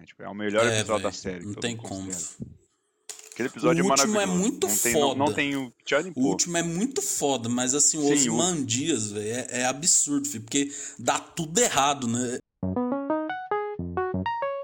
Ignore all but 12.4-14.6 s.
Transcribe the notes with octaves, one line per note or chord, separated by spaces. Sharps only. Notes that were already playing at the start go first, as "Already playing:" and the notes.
F#2
B3
C#4
D#4
F#5
G#4
F2
F#4
F#2
A#5
C#5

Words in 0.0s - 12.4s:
Tipo, é o melhor é, episódio véio, da série. Não tem como. Aquele episódio o é último é muito não foda. Tem, não, não tem o O último é muito foda, mas assim, o... Mandias, velho, é, é, absurdo, filho, porque dá tudo errado, né?